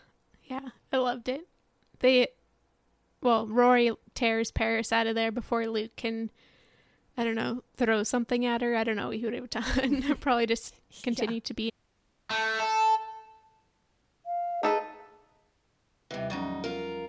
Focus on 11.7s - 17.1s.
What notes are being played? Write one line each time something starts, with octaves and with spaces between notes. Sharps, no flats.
A3
A4
F5
D#4 G#4 A4 B4
D#2 C3 E3 G3 D#5
D2 G#2 F3 F#3 C#4 D#4
F4 A#4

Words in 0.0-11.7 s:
yeah, I loved it. They well, Rory tears Paris out of there before Luke can I don't know, throw something at her. I don't know what he would have done. Probably just continue yeah. to be